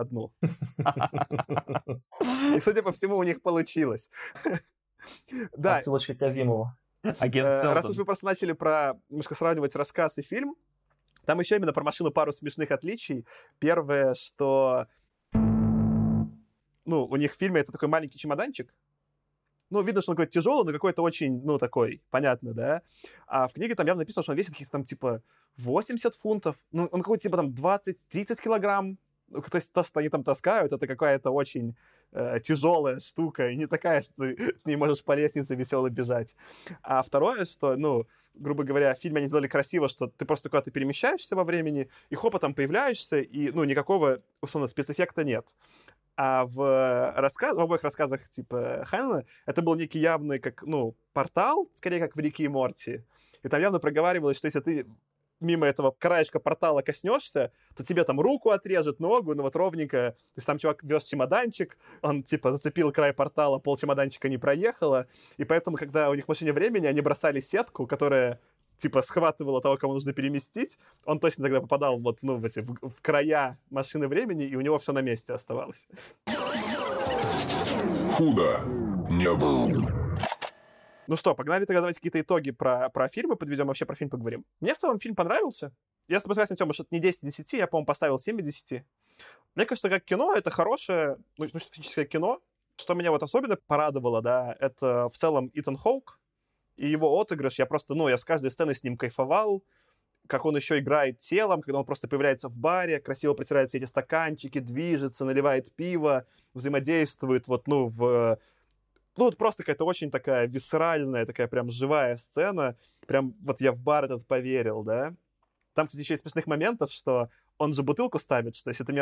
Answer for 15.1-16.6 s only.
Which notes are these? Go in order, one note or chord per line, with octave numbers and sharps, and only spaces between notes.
G#1 A2 D#3 A3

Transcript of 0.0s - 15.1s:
одну. И, судя по всему, у них получилось. Да. Отсылочка к Казимову. Агент э, Раз уж мы просто начали про, немножко сравнивать рассказ и фильм, там еще именно про машину пару смешных отличий. Первое, что,